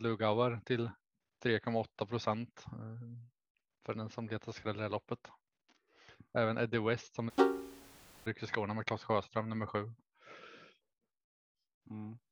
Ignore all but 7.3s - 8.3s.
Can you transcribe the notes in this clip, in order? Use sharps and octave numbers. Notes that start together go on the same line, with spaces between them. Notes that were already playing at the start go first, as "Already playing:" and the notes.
C#4 F#4 G4 A#4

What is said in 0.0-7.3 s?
Lugauer till 3,8 procent. För den som letar skräll i loppet. Även Eddie West som